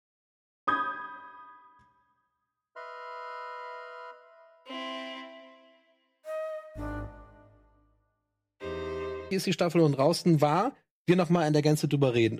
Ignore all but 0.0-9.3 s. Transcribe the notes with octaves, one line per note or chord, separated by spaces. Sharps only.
B5 D#6 G6 G#6
B4 D#5 E5 B5 C6 F6
C4 E4
D#5
G#1 D4
E2 D#4 G4 C5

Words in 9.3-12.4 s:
ist, die Staffel und draußen war, wir noch mal in der Gänze drüber reden.